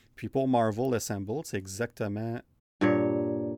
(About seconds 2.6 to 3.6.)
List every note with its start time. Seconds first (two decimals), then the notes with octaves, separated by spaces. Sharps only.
2.81 G2 A#2 C#5